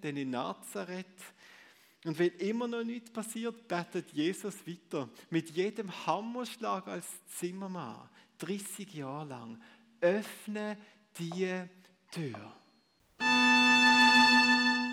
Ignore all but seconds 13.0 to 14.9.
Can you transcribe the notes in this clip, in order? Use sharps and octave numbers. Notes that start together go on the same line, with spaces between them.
B3 A5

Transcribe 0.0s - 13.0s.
dann in Nazareth, und wenn immer noch nichts passiert, betet Jesus weiter. Mit jedem Hammerschlag als Zimmermann, 30 Jahre lang. Öffne die Tür.